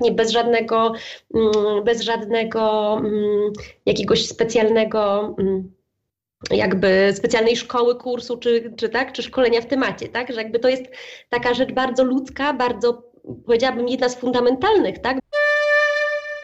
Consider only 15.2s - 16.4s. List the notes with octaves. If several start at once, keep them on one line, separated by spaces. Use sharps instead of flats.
D5